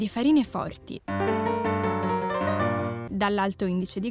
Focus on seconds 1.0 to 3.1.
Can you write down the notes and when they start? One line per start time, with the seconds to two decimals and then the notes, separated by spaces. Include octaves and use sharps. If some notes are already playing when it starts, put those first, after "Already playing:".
1.08 G2
1.20 G4
1.27 A3 A4
1.45 A3 A#4
1.64 G2 A4
1.83 F#3 A4
2.03 F#3
2.09 A#4
2.21 F#3
2.30 D5
2.34 C5
2.41 G2
2.47 D#5
2.59 A#2 D5
2.79 A#2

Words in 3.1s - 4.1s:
dall'alto indice di